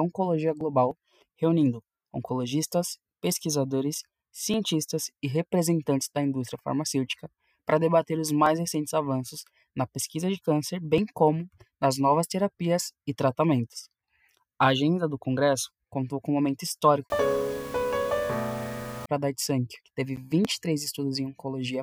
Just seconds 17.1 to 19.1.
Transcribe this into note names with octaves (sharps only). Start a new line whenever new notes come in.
D5
C#3 G#3 B3 C#5
B4
C#5
D5
B2 A3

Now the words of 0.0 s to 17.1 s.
oncologia global, reunindo oncologistas, pesquisadores, cientistas e representantes da indústria farmacêutica para debater os mais recentes avanços na pesquisa de câncer, bem como nas novas terapias e tratamentos. A agenda do congresso contou com um momento histórico